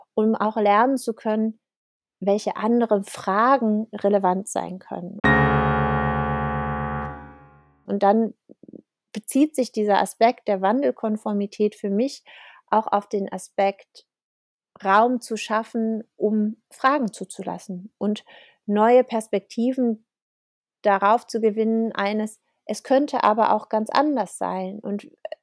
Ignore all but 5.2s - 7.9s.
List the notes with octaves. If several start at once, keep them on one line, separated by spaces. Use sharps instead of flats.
D2 C#3 A#6